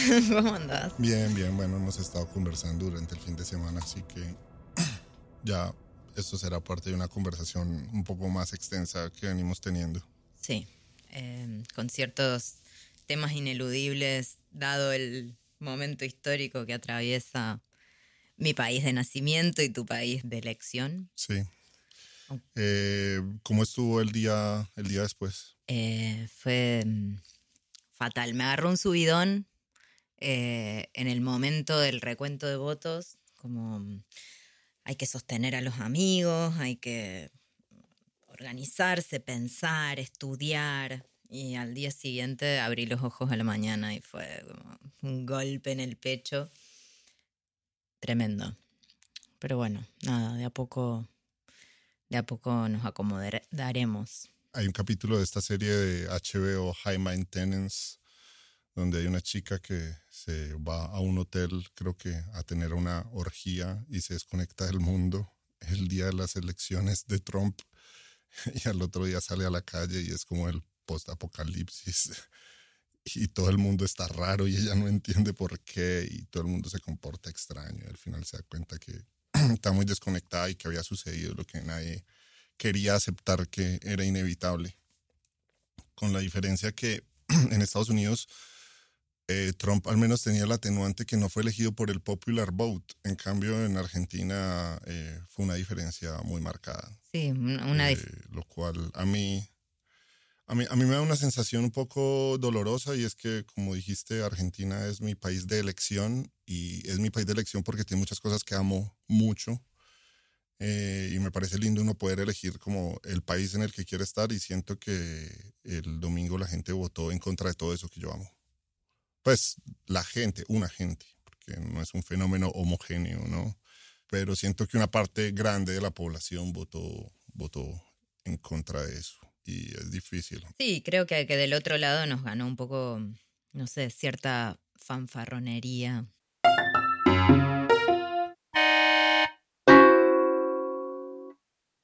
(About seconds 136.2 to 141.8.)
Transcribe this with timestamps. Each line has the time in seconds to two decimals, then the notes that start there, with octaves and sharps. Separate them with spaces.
136.44 F5
136.58 A6
136.75 E6
137.06 F#2
137.29 C#3
137.70 A#4
137.88 F4
138.55 D#4 D5 D#5 F#5 G#5 C6
139.68 C#4 E4 F#4 C5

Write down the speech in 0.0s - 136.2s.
¿Cómo andas? Bien, bien. Bueno, hemos estado conversando durante el fin de semana, así que ya esto será parte de una conversación un poco más extensa que venimos teniendo. Sí, eh, con ciertos temas ineludibles, dado el momento histórico que atraviesa mi país de nacimiento y tu país de elección. Sí. Eh, ¿Cómo estuvo el día, el día después? Eh, fue mm, fatal. Me agarró un subidón eh, en el momento del recuento de votos, como mm, hay que sostener a los amigos, hay que organizarse, pensar, estudiar. Y al día siguiente abrí los ojos a la mañana y fue un golpe en el pecho. Tremendo. Pero bueno, nada, de a poco, de a poco nos acomodaremos. Hay un capítulo de esta serie de HBO High Maintenance donde hay una chica que se va a un hotel, creo que a tener una orgía y se desconecta del mundo el día de las elecciones de Trump y al otro día sale a la calle y es como el post-apocalipsis y todo el mundo está raro y ella no entiende por qué y todo el mundo se comporta extraño al final se da cuenta que está muy desconectada y que había sucedido lo que nadie quería aceptar que era inevitable. Con la diferencia que en Estados Unidos eh, Trump al menos tenía el atenuante que no fue elegido por el popular vote. En cambio, en Argentina eh, fue una diferencia muy marcada. Sí, una eh, Lo cual a mí, a mí, a mí me da una sensación un poco dolorosa y es que, como dijiste, Argentina es mi país de elección y es mi país de elección porque tiene muchas cosas que amo mucho. Y me parece lindo uno poder elegir como el país en el que quiere estar y siento que el domingo la gente votó en contra de todo eso que yo amo pues la gente, una gente, porque no es un fenómeno homogéneo, ¿no? Pero siento que una parte grande de la población votó, votó en contra de eso y es difícil. Sí, creo que, que del otro lado nos ganó un poco no sé, cierta fanfarronería